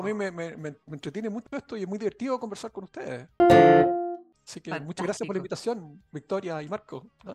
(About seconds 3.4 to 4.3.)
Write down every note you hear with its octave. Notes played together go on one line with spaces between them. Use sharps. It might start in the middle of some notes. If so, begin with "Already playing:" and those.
Already playing: F4
E2 D3 F3